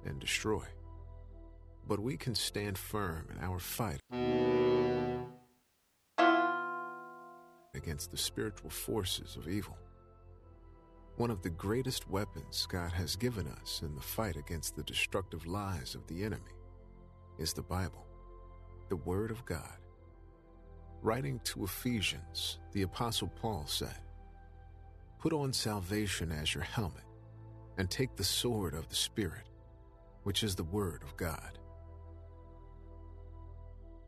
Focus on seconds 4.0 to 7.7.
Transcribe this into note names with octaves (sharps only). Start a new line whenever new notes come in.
D#2 B2
E3 B3 E4 F4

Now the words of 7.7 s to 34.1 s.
against the spiritual forces of evil. One of the greatest weapons God has given us in the fight against the destructive lies of the enemy is the Bible, the Word of God. Writing to Ephesians, the Apostle Paul said, Put on salvation as your helmet and take the sword of the Spirit, which is the Word of God.